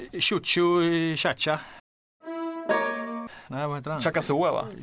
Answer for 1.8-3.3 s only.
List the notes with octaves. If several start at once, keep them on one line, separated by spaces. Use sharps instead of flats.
E4
A#3 C#5 D#5 A#5 C#6 D6